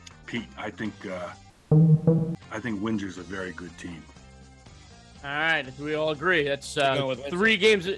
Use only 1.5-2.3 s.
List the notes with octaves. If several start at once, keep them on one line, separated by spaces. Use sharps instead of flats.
D#3
E3
D#3
E3